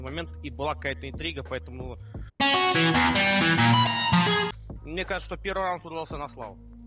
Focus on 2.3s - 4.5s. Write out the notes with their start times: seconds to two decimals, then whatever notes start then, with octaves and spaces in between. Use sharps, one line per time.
2.41 C#4
2.54 F#4
2.76 E3
2.95 E2
3.15 G3
3.41 E3
3.58 A#2
3.74 B5
3.87 A#5
4.13 F3
4.27 G#4